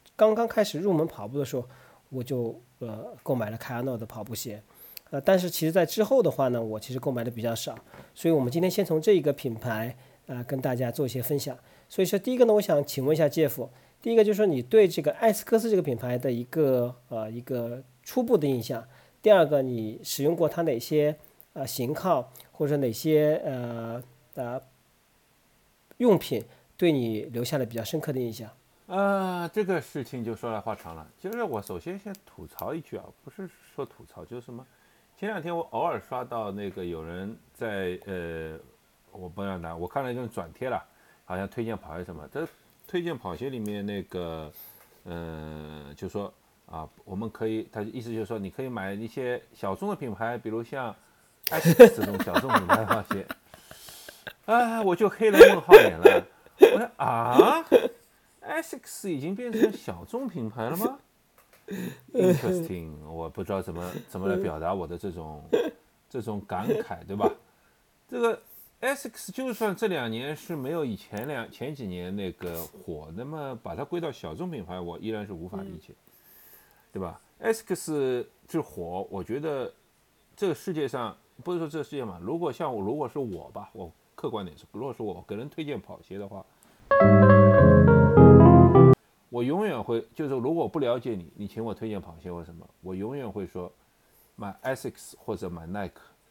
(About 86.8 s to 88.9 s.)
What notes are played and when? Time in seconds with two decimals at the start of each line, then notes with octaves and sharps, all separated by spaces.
86.91 C#5
87.00 G#2 G3 E5
87.22 C5
87.30 C#5
87.54 C#5
87.58 F2 C#3 E3 G#3 C5
87.88 A#4
88.16 F2 C3 E3 G#3 G#4
88.40 E4
88.45 F4
88.75 C3 E3 G4